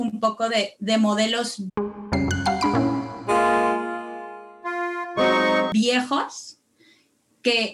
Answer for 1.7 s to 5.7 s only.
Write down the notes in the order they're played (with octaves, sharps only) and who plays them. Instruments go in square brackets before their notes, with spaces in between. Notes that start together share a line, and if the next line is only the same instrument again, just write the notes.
[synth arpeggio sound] G#3
F2 C#3 G3 C7
F#2 F#6
G3 F5 F#5 C7
G#3 D4 B5 D7
A#2 C#4 E4
[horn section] G#3 A#3 F4
[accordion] F4
[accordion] F#3 D#4 C#6 [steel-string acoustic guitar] G#3 C4 F#4